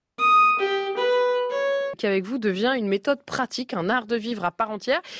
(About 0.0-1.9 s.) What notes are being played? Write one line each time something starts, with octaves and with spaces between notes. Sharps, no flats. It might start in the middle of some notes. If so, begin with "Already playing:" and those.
D#6
G4
B4
C#5